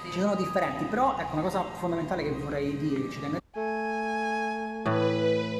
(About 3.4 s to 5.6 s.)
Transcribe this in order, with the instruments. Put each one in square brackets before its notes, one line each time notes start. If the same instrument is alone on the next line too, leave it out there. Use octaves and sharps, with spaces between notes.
[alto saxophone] A3 [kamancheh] G#5
[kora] A2 E3 [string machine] B4